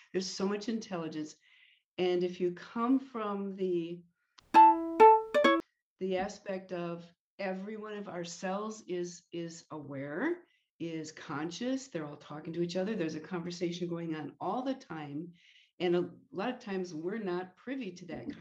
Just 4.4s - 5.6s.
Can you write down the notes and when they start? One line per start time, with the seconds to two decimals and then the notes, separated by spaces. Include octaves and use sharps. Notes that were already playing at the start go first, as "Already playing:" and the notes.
4.54 E4 A5
5.00 A4 A5
5.34 D5
5.44 E4 C#5